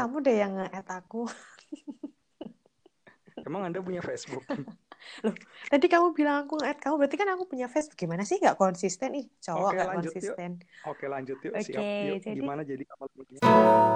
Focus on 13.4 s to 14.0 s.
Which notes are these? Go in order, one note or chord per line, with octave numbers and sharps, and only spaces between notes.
A2 F#3 B3 B5
A#5